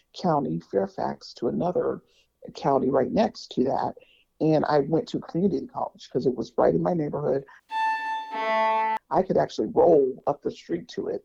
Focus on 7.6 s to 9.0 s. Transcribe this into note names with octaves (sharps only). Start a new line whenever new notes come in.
A5
A3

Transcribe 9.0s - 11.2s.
I could actually roll up the street to it.